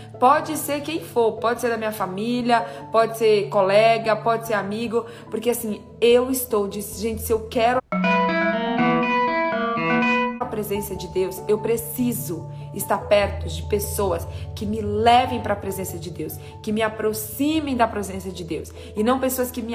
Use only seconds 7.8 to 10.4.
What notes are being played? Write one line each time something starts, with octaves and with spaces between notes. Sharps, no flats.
F#3
G#3 B4
E4
G#3
A#3
B3
E3 A#3
B4
E4
G#3 A#3
E3
A#3
B4